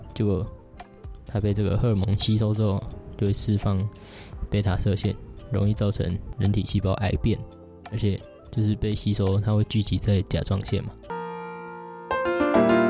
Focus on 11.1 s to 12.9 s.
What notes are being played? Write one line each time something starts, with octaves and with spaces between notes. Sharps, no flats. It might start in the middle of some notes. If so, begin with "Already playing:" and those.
Already playing: F3 A#4
C5
F4
D4
A#2 G3 A#3 E4
F4